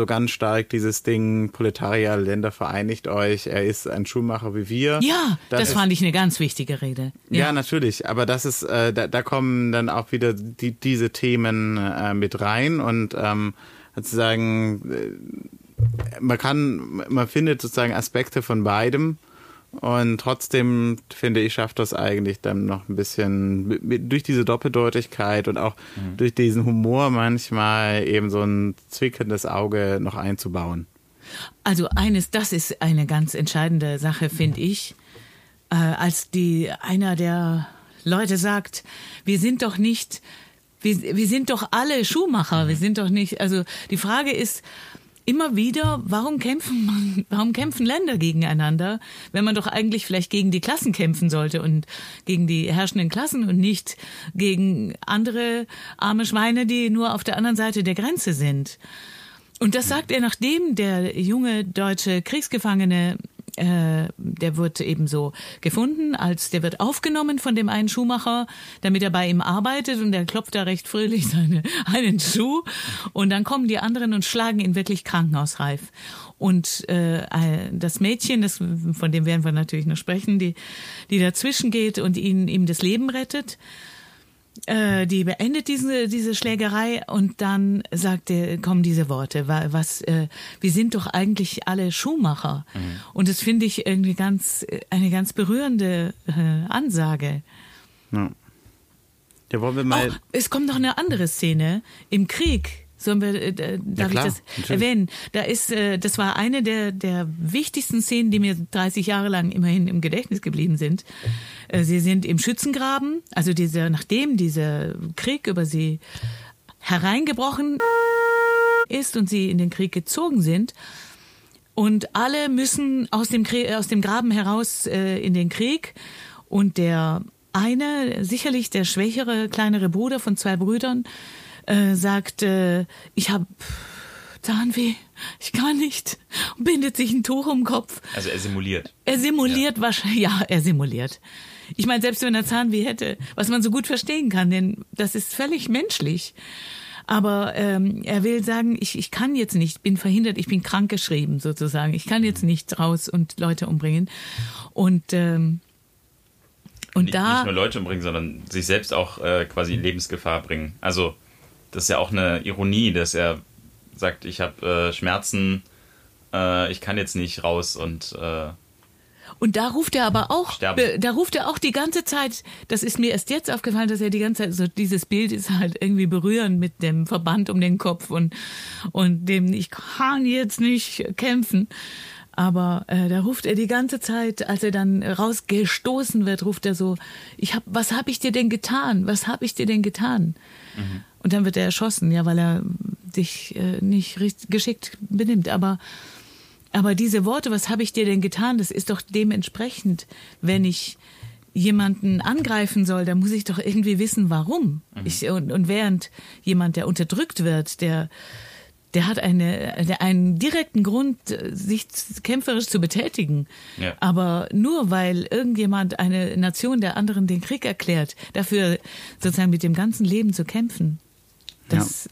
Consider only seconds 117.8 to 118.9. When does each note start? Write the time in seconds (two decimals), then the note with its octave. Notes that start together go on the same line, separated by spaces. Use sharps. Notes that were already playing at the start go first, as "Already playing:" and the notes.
Already playing: A#4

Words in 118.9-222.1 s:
ist und sie in den Krieg gezogen sind, und alle müssen aus dem, Krie- aus dem Graben heraus äh, in den Krieg. Und der eine, sicherlich der schwächere, kleinere Bruder von zwei Brüdern, äh, sagt, äh, ich habe Zahnweh, ich kann nicht. Und bindet sich ein Tuch um den Kopf. Also er simuliert. Er simuliert wahrscheinlich, ja, er simuliert. Ich meine, selbst wenn er Zahnweh hätte, was man so gut verstehen kann, denn das ist völlig menschlich. Aber ähm, er will sagen, ich, ich kann jetzt nicht, bin verhindert, ich bin krankgeschrieben sozusagen. Ich kann jetzt nicht raus und Leute umbringen. Und ähm, und nicht, da nicht nur Leute umbringen, sondern sich selbst auch äh, quasi in Lebensgefahr bringen. Also das ist ja auch eine Ironie, dass er sagt, ich habe äh, Schmerzen, äh, ich kann jetzt nicht raus und äh, Und da ruft er aber auch, Sterben. be- da ruft er auch die ganze Zeit, das ist mir erst jetzt aufgefallen, dass er die ganze Zeit, so dieses Bild ist halt irgendwie berührend mit dem Verband um den Kopf und, und dem, ich kann jetzt nicht kämpfen. Aber äh, da ruft er die ganze Zeit, als er dann rausgestoßen wird, ruft er so, ich hab, was hab ich dir denn getan? Was hab ich dir denn getan? Und dann wird er erschossen, ja, weil er sich äh, nicht richtig geschickt benimmt. Aber aber diese Worte, was habe ich dir denn getan, das ist doch dementsprechend, wenn ich jemanden angreifen soll, dann muss ich doch irgendwie wissen, warum. Ich, und, und während jemand, der unterdrückt wird, der, der hat eine, der, einen direkten Grund, äh, sich kämpferisch zu betätigen. Ja. Aber nur weil irgendjemand eine Nation der anderen den Krieg erklärt, dafür sozusagen mit dem ganzen Leben zu kämpfen, das